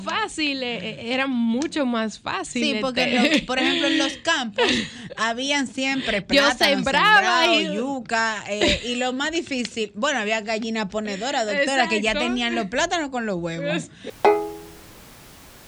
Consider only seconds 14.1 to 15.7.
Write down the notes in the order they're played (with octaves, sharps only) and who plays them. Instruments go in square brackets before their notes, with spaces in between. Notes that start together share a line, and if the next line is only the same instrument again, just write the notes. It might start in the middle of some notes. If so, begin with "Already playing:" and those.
[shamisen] E3 G#4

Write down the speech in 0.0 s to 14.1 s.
fácil, eh, era mucho más fácil. Sí, porque, este. los- por ejemplo, en los campos habían siempre Yo plátanos sembraba yuca, eh, y lo más difícil, bueno, había gallina ponedora, doctora, que ya tenían los plátanos con los huevos,